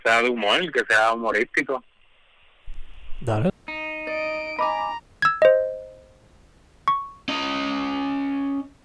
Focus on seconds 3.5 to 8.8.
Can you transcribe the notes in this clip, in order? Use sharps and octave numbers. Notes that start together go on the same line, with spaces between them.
D#4
D5 D#5 D7
D#5 G#5 A#5 B5 D6
E6 G#6
C5 D#5
C#6
C#4 D#5